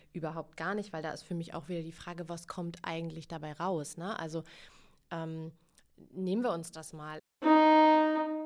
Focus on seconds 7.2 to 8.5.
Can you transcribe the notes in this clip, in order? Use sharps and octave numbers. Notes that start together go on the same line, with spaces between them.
D#4